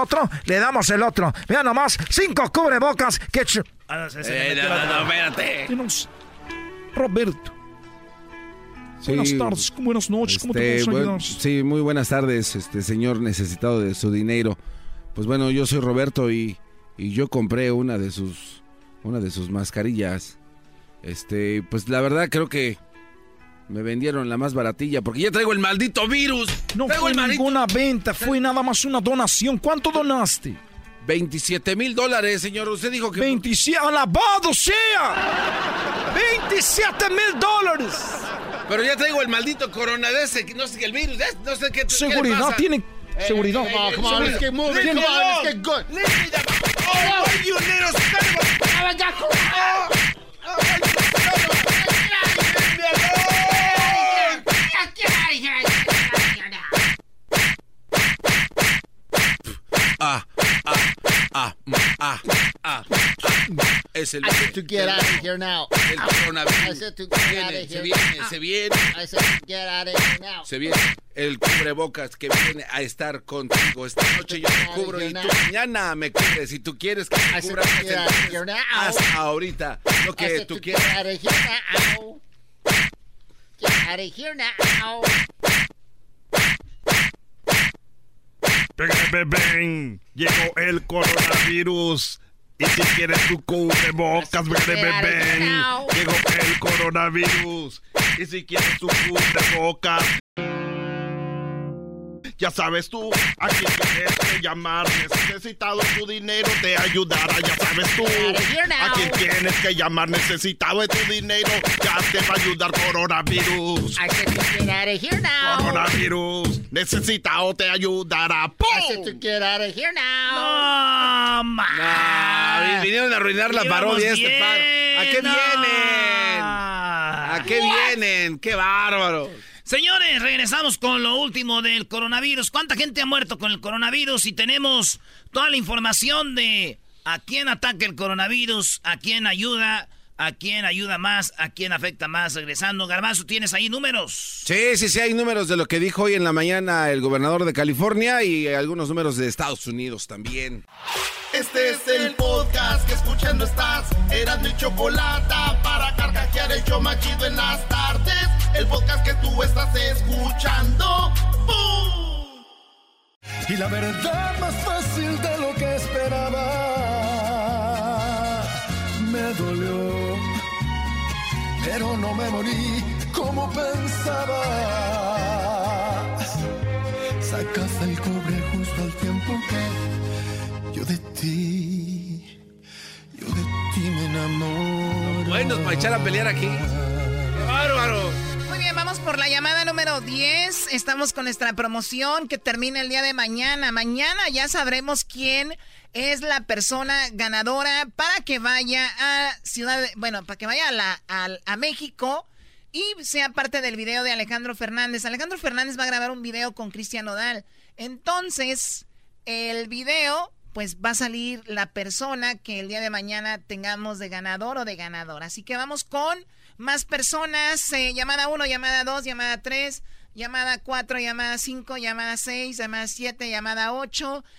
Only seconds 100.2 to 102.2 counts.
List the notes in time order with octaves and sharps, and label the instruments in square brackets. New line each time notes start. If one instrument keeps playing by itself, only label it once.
[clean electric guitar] D#2 F3 [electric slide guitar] D3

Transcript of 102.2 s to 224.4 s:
ya sabes tú a quién tienes que llamar. Necesitado tu dinero te ayudará, ya sabes tú. A quién tienes que llamar necesitado de tu dinero, ya te va a ayudar coronavirus. I said to get out of here now. Coronavirus, necesitado te ayudará. I said to get out of here now. No, vinieron a arruinar la parodia este ¿A qué vienen? ¿A qué vienen? ¡Qué bárbaro! Señores, regresamos con lo último del coronavirus. ¿Cuánta gente ha muerto con el coronavirus? Y tenemos toda la información de a quién ataca el coronavirus, a quién ayuda, a quién ayuda más, a quién afecta más. Regresando, Garbanzo, ¿tienes ahí números? Sí, sí, sí, hay números de lo que dijo hoy en la mañana el gobernador de California y algunos números de Estados Unidos también. Este es el podcast que escuchando estás. Eran mi chocolate para carcajear el show más chido en las tardes. El podcast que tú estás escuchando. ¡Bum! Y la verdad más fácil de lo que esperaba. Me dolió, pero no me morí como pensaba. Sacas el cobre justo al tiempo que yo de ti, yo de ti me enamoro. Buenos para echar a pelear aquí. ¡Qué bárbaro! Muy bien, vamos por la llamada número 10. Estamos con nuestra promoción que termina el día de mañana. Mañana ya sabremos quién es la persona ganadora para que vaya a Ciudad, bueno, para que vaya a, la, a México y sea parte del video de Alejandro Fernández. Alejandro Fernández va a grabar un video con Cristian Nodal. Entonces, el video, pues va a salir la persona que el día de mañana tengamos de ganador o de ganadora. Así que vamos con más personas. eh, llamada 1, llamada 2, llamada 3, llamada 4, llamada 5, llamada 6, llamada 7, llamada 8,